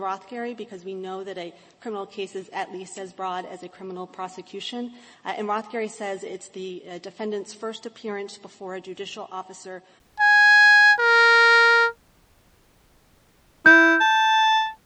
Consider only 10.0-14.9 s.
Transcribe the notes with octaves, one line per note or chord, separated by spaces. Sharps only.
G#5
A#4
E4 G6
A5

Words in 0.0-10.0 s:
Rothgery because we know that a criminal case is at least as broad as a criminal prosecution. Uh, and Rothgery says it's the uh, defendant's first appearance before a judicial officer